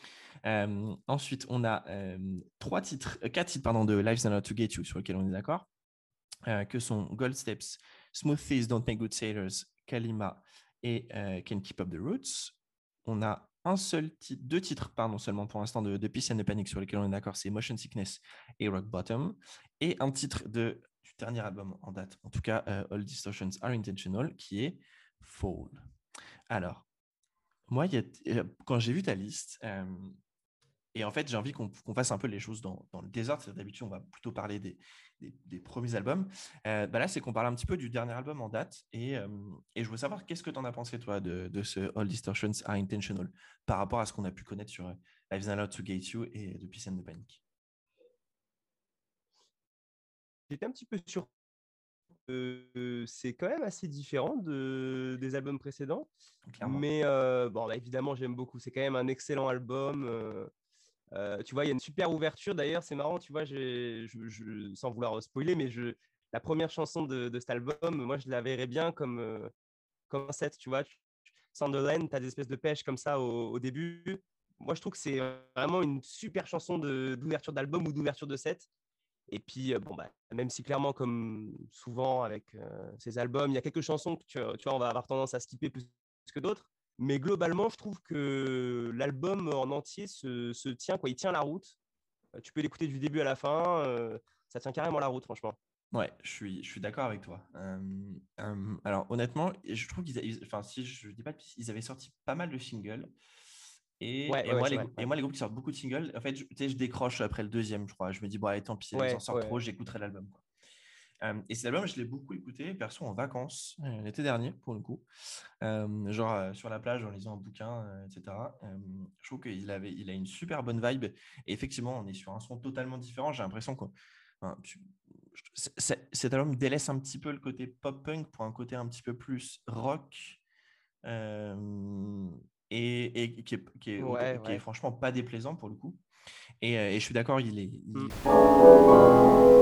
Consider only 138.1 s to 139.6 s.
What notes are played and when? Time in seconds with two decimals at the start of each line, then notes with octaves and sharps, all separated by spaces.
138.25 C#3 E3 A3 D4 G#5 A#5
138.57 C3 E3 G3
138.87 B2 G#3 C4 F4 B5 C#6
139.19 E3 A3 C4 E4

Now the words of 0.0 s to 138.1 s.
Euh, ensuite, on a euh, trois titres, euh, quatre titres pardon, de Life's Not to Get You sur lesquels on est d'accord, que sont Gold Steps, Smooth Thieves Don't Make Good Sailors, Kalima et euh, Can Keep Up the Roots. On a un seul deux titres, pardon, seulement pour l'instant de, de Peace and the Panic sur lesquels on est d'accord, c'est Motion Sickness et Rock Bottom. Et un titre de, du dernier album en date, en tout cas, euh, All Distortions Are Intentional, qui est Fall. Alors, moi, euh, quand j'ai vu ta liste, euh, et en fait, j'ai envie qu'on fasse un peu les choses dans, dans le désordre. D'habitude, on va plutôt parler des, des, des premiers albums. Euh, bah là, c'est qu'on parle un petit peu du dernier album en date. Et, euh, et je veux savoir, qu'est-ce que tu en as pensé, toi, de, de ce All Distortions Are Intentional par rapport à ce qu'on a pu connaître sur euh, Life's Not Allowed to Get You et de Peace and the Panic? J'étais un petit peu sur. Euh, c'est quand même assez différent de, des albums précédents. Clairement. Mais euh, bon, bah, évidemment, j'aime beaucoup. C'est quand même un excellent album. euh, euh, tu vois, il y a une super ouverture. D'ailleurs, c'est marrant, tu vois, sans vouloir spoiler, mais la première chanson de, cet album, moi, je la verrais bien comme, euh, comme set, tu vois. Sunderland, tu as des espèces de pêche comme ça au, début. Moi, je trouve que c'est vraiment une super chanson d'ouverture d'album ou d'ouverture de set. Et puis, euh, bon, bah, même si clairement, comme souvent avec euh, ces albums, il y a quelques chansons que tu, tu vois, on va avoir tendance à skipper plus que d'autres. Mais globalement, je trouve que l'album en entier se, se tient, quoi. Il tient la route. Euh, Tu peux l'écouter du début à la fin. euh, ça tient carrément la route, franchement. Ouais, je suis, je suis d'accord avec toi. Euh, euh, alors, honnêtement, je trouve qu'ils, enfin, si je dis pas, ils avaient sorti pas mal de singles. Et, Ouais, et ouais, moi, les, vrai, et ouais. moi, les groupes qui sortent beaucoup de singles, en fait, je, je décroche après le deuxième, je crois. Je me dis, bon, allez, tant pis, ils Ouais, en sortent trop, j'écouterai l'album. Euh, et cet album, je l'ai beaucoup écouté, perso, en vacances, euh, l'été dernier, pour le coup. Euh, genre sur la plage, en lisant un bouquin, etc. Je trouve qu'il avait, il a une super bonne vibe. Et effectivement, on est sur un son totalement différent. J'ai l'impression que enfin, tu- je- c'est- c'est- cet album délaisse un petit peu le côté pop-punk pour un côté un petit peu plus rock. et, et qui, est, qui est- Ouais, qui est ouais. franchement pas déplaisant pour le coup. Et, et je suis d'accord, il est, il, Mm.